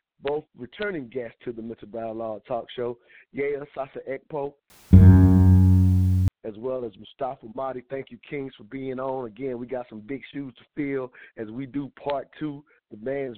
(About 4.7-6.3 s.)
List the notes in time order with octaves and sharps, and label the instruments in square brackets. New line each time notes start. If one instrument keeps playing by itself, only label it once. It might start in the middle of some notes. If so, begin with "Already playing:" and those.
[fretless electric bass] F#2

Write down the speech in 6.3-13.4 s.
as well as Mustafa Mahdi. Thank you, Kings, for being on. Again, we got some big shoes to fill as we do part two, The Man's